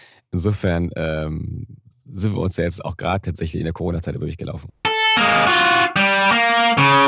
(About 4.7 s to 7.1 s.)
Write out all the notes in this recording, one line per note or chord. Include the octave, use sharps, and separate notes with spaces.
A4
G#3 A#3
F4 F#4
G3
A#3
C#3